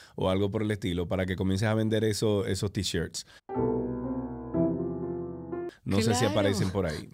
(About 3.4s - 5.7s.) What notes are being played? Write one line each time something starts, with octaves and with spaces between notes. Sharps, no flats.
G4
C2 B2 A4
C4
E2 C3 F3 E4
F4
F4
F4